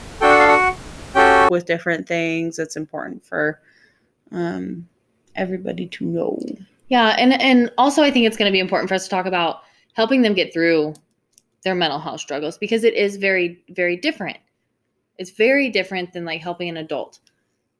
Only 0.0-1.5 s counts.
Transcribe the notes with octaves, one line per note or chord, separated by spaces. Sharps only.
D4 F#4 A4 G5
F#5
F5
F#4 F#5
C#4 F#4 G4 A4 G5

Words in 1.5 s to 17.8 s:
with different things it's important for um, everybody to know Yeah, and and also I think it's going to be important for us to talk about helping them get through their mental health struggles because it is very very different. It's very different than like helping an adult.